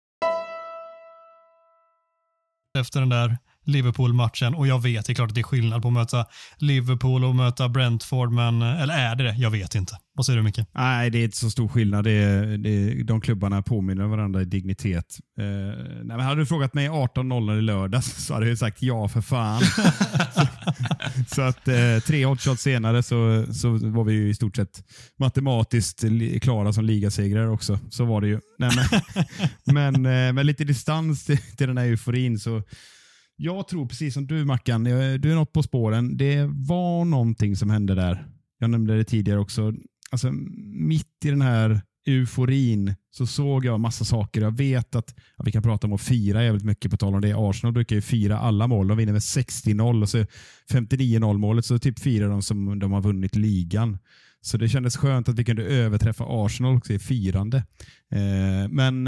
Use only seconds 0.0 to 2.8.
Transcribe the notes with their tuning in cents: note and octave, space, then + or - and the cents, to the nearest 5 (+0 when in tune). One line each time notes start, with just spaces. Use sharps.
E5 +0 B5 +20